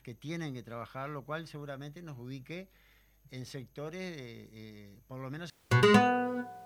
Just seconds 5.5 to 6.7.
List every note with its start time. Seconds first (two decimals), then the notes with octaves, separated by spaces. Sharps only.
5.71 B2
5.83 G#3
5.94 B3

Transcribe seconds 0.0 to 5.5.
que tienen que trabajar, lo cual seguramente nos ubique en sectores eh, por lo menos